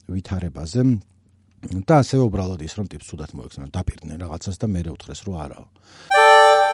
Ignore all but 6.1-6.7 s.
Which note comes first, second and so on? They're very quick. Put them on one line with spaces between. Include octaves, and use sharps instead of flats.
G5 D5 A4